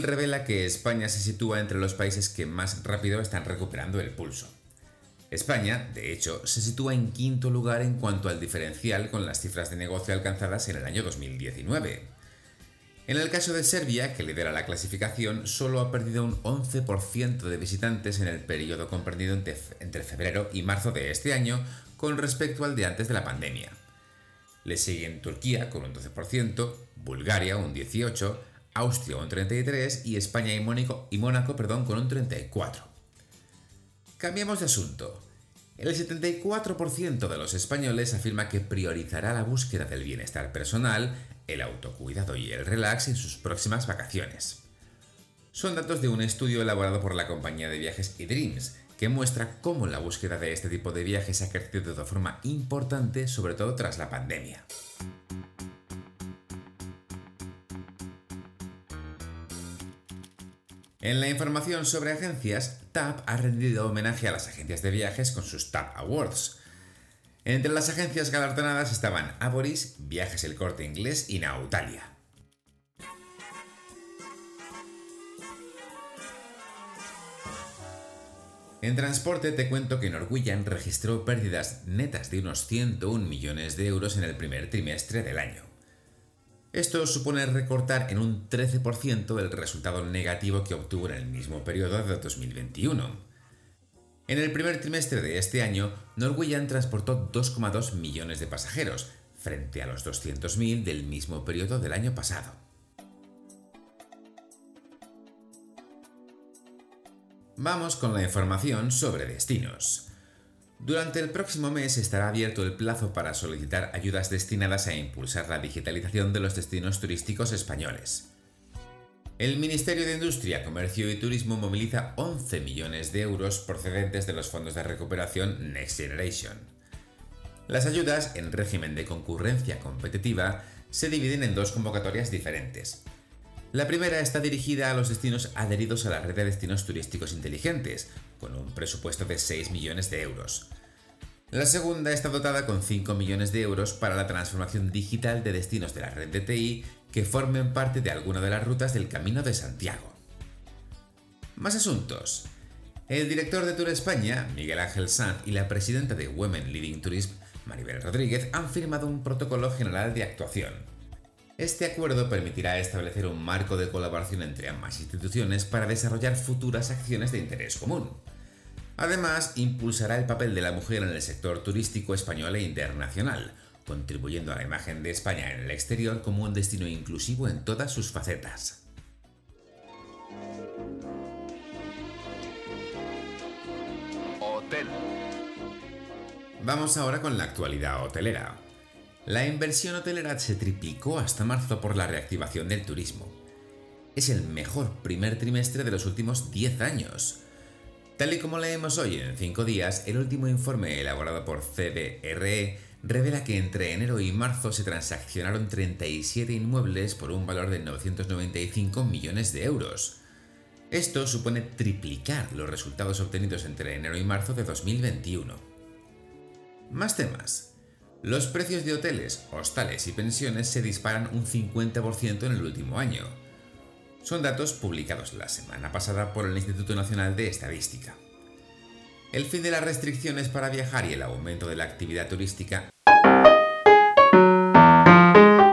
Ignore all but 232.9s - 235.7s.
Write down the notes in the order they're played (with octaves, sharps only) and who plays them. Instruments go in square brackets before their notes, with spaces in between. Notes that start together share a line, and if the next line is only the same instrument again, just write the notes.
[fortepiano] G#5
C2
D#5
G#4
C#5
F#3
E2
F3
G#3
G4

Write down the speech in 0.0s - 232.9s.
revela que España se sitúa entre los países que más rápido están recuperando el pulso. España, de hecho, se sitúa en quinto lugar en cuanto al diferencial con las cifras de negocio alcanzadas en el año 2019. En el caso de Serbia, que lidera la clasificación, solo ha perdido un 11% de visitantes en el periodo comprendido entre febrero y marzo de este año con respecto al de antes de la pandemia. Le siguen Turquía con un 12%, Bulgaria un 18%, Austria un 33% y España y Mónaco, y Mónaco perdón, con un 34%. Cambiamos de asunto. El 74% de los españoles afirma que priorizará la búsqueda del bienestar personal, el autocuidado y el relax en sus próximas vacaciones. Son datos de un estudio elaborado por la compañía de viajes eDreams, que muestra cómo la búsqueda de este tipo de viajes ha crecido de forma importante, sobre todo tras la pandemia. En la información sobre agencias, TAP ha rendido homenaje a las agencias de viajes con sus TAP Awards. Entre las agencias galardonadas estaban Aboris, Viajes El Corte Inglés y Nautalia. En transporte te cuento que Norwegian registró pérdidas netas de unos 101 millones de euros en el primer trimestre del año. Esto supone recortar en un 13% el resultado negativo que obtuvo en el mismo periodo de 2021. En el primer trimestre de este año, Norwegian transportó 2,2 millones de pasajeros, frente a los 200.000 del mismo periodo del año pasado. Vamos con la información sobre destinos. Durante el próximo mes estará abierto el plazo para solicitar ayudas destinadas a impulsar la digitalización de los destinos turísticos españoles. El Ministerio de Industria, Comercio y Turismo moviliza 11 millones de euros procedentes de los fondos de recuperación Next Generation. Las ayudas, en régimen de concurrencia competitiva, se dividen en dos convocatorias diferentes. La primera está dirigida a los destinos adheridos a la red de destinos turísticos inteligentes, con un presupuesto de 6 millones de euros. La segunda está dotada con 5 millones de euros para la transformación digital de destinos de la red de TI que formen parte de alguna de las rutas del Camino de Santiago. Más asuntos. El director de Tour España, Miguel Ángel Sanz, y la presidenta de Women Leading Tourism, Maribel Rodríguez, han firmado un protocolo general de actuación, este acuerdo permitirá establecer un marco de colaboración entre ambas instituciones para desarrollar futuras acciones de interés común. Además, impulsará el papel de la mujer en el sector turístico español e internacional, contribuyendo a la imagen de España en el exterior como un destino inclusivo en todas sus facetas. Hotel. Vamos ahora con la actualidad hotelera. La inversión hotelera se triplicó hasta marzo por la reactivación del turismo. Es el mejor primer trimestre de los últimos 10 años. Tal y como leemos hoy en 5 días, el último informe elaborado por CBRE revela que entre enero y marzo se transaccionaron 37 inmuebles por un valor de 995 millones de euros. Esto supone triplicar los resultados obtenidos entre enero y marzo de 2021. Más temas. Los precios de hoteles, hostales y pensiones se disparan un 50% en el último año. Son datos publicados la semana pasada por el Instituto Nacional de Estadística. El fin de las restricciones para viajar y el aumento de la actividad turística